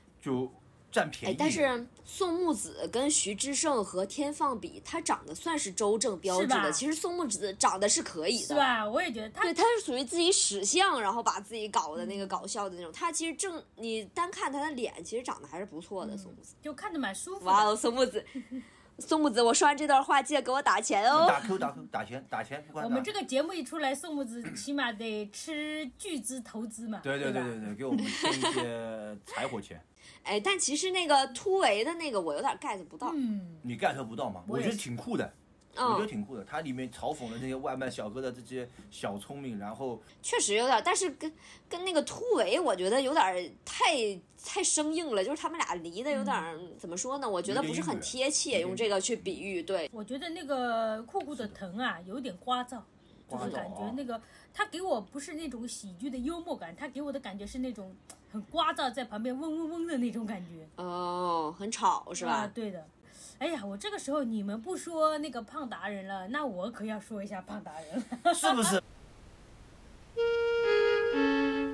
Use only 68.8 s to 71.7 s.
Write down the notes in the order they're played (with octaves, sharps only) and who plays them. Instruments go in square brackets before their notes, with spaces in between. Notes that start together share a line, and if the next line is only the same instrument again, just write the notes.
[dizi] A#4
[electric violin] G#4
C#4 A4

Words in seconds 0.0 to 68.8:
就占便宜。但是宋木子跟徐志胜和天放比，他长得算是周正标志的。其实宋木子长得是可以的，是吧？我也觉得他对他是属于自己使相，然后把自己搞的那个搞笑的那种。他其实正你单看他的脸，其实长得还是不错的。宋木子就看着蛮舒服。哇哦，宋木子。宋木子，我说完这段话，记得给我打钱哦。打 Q 打 Q 打钱打钱，我们这个节目一出来，宋木子 起码得吃巨资投资嘛。对对对对对，给我们出一些柴火钱。哎，但其实那个突围的那个，我有点 get 不到。嗯，你 get 不到吗？我觉得挺酷的。我觉得挺酷的，它里面嘲讽了那些外卖小哥的这些小聪明，然后确实有点，但是跟跟那个突围，我觉得有点太太生硬了，就是他们俩离得有点怎么说呢？我觉得不是很贴切，用这个去比喻。对，我觉得那个酷酷的疼啊，有点聒噪，就是感觉那个他给我不是那种喜剧的幽默感，他给我的感觉是那种很聒噪，在旁边嗡嗡嗡的那种感觉。哦，很吵是吧？对的。哎呀，我这个时候你们不说那个胖达人了，那我可要说一下胖达人了， 是不是？